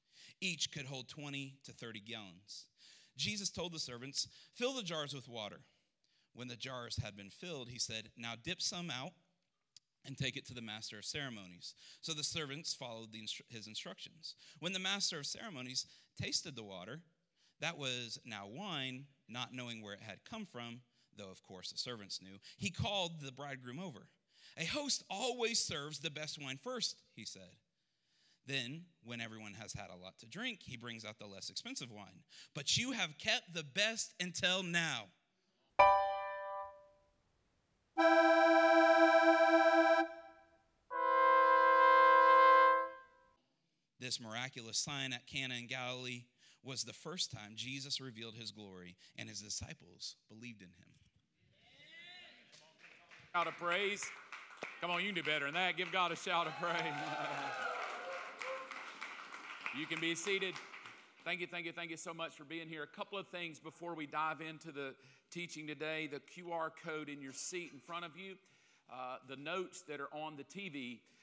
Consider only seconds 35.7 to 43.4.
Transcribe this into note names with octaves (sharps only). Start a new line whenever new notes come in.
D5 G5 B5 D7
E4 G5
E4 B4 C5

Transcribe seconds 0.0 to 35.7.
Each could hold 20 to 30 gallons. Jesus told the servants, Fill the jars with water. When the jars had been filled, he said, Now dip some out and take it to the master of ceremonies. So the servants followed the, his instructions. When the master of ceremonies tasted the water, that was now wine, not knowing where it had come from, though of course the servants knew, he called the bridegroom over. A host always serves the best wine first, he said. Then, when everyone has had a lot to drink, he brings out the less expensive wine. But you have kept the best until now.